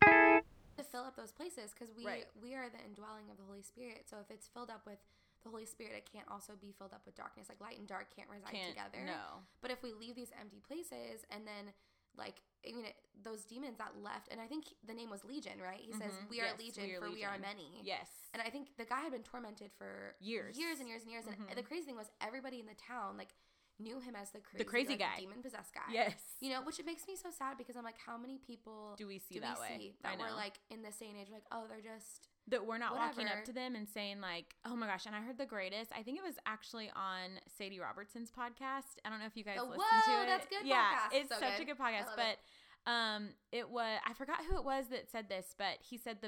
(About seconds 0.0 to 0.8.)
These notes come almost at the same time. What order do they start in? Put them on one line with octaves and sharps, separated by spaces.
G#4 E4 A4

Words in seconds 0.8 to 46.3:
to fill up those places because we right. we are the indwelling of the holy spirit so if it's filled up with the holy spirit it can't also be filled up with darkness like light and dark can't reside can't, together no but if we leave these empty places and then like I mean, it, those demons that left, and I think the name was Legion, right? He says, mm-hmm. "We are yes, Legion, we are for Legion. we are many." Yes. And I think the guy had been tormented for years, years and years and years. Mm-hmm. And the crazy thing was, everybody in the town, like knew him as the crazy, the crazy like, guy, demon possessed guy. Yes, you know, which it makes me so sad because I'm like, how many people do we see do that we way? See that we're like in this day and age, like, oh, they're just that we're not whatever. walking up to them and saying like, oh my gosh. And I heard the greatest. I think it was actually on Sadie Robertson's podcast. I don't know if you guys oh, listen whoa, to it. That's good. Yeah, podcast. it's so such good. a good podcast, but. It. Um, it was I forgot who it was that said this, but he said the